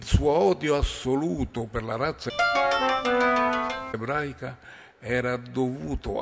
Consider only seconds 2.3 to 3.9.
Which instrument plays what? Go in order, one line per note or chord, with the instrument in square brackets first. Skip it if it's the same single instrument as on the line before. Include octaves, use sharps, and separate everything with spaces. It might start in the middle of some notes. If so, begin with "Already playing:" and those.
Already playing: [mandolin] D5
F5
[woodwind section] C#4 [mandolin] F#4
[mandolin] A4
[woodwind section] C4
[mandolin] D5
[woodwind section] B3 [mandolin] C4
[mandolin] E4
A3
A3
C4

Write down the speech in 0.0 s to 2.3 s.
suo odio assoluto per la razza